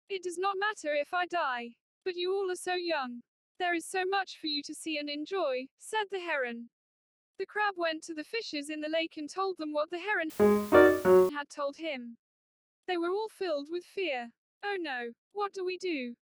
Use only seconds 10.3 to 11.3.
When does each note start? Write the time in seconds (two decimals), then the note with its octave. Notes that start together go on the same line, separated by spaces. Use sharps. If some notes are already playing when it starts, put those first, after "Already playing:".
10.40 G#3
10.72 D#4 F#4 A#4 D5
11.05 F#3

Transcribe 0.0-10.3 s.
It does not matter if I die. But you all are so young. There is so much for you to see and enjoy, said the heron. The crab went to the fishes in the lake and told them what the heron